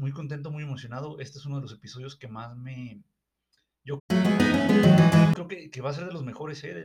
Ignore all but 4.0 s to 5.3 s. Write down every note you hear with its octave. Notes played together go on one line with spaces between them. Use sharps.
F#3 A3
G#3 B3
B3 D#4
A3 C#4
G#3 B3
D#3 F#3
E3 G#3
E3 G#3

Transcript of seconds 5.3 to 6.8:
creo que, que va a ser de los mejores ¿eh? de,